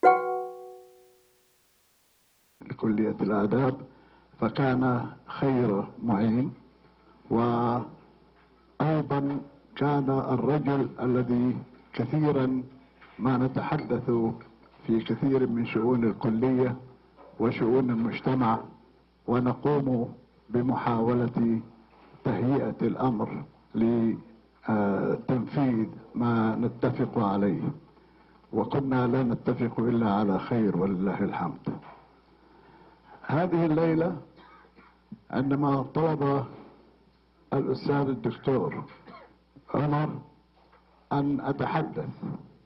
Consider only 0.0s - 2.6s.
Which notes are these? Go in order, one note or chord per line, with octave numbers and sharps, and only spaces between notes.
F#4 B4 F#5 G5 C#6